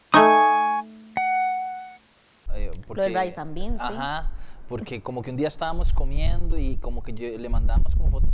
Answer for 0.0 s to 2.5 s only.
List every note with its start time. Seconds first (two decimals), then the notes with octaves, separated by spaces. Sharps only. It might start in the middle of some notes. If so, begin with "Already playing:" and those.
0.14 A3 D#4 G#5 C#6 D#6
1.17 F#5